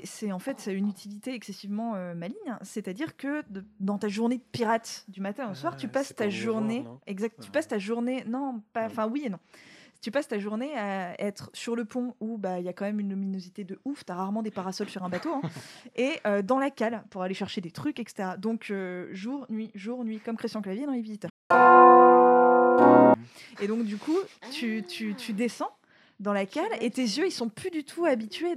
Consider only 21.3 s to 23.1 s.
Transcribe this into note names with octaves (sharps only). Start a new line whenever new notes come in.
F3 B3 F4
B2 G#3 C#4 D#4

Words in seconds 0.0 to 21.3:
c'est en fait c'est une utilité excessivement euh, maligne. C'est-à-dire que de- dans ta journée de pirate, du matin au soir, Ah, tu passes c'est ta journée. exact. Tu passes ta journée. Non, pas. Enfin, oui et non. Tu passes ta journée à être sur le pont où bah il y a quand même une luminosité de ouf. T'as rarement des parasols sur un bateau. hein. et euh, dans la cale pour aller chercher des trucs, etc. Donc euh, jour, nuit, jour, nuit, comme Christian Clavier dans Les Visiteurs.